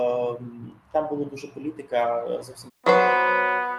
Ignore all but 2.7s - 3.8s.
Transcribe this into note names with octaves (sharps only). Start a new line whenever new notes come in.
F#3 B3 B4 C5